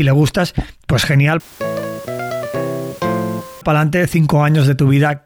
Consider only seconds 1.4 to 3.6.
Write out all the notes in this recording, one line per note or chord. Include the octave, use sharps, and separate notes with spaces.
A2 E3 C#5
D5
C#5
B2 E5
F5
E5
D5
C3 E3 C#5
A2 F3 C5